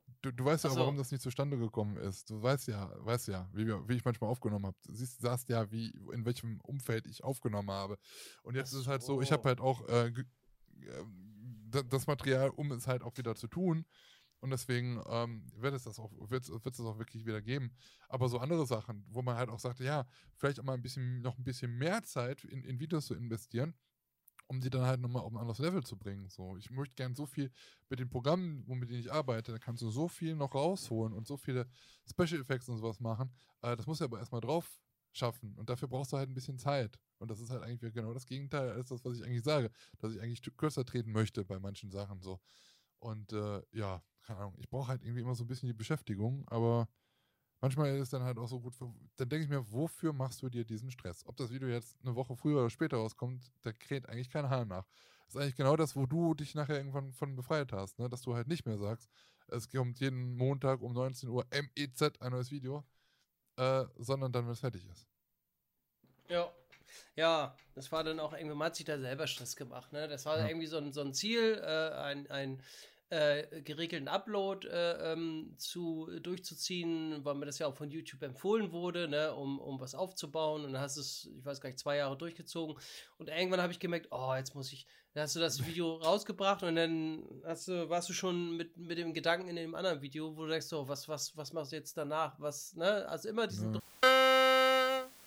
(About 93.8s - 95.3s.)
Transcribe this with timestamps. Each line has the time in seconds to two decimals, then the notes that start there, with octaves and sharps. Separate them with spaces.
94.03 C4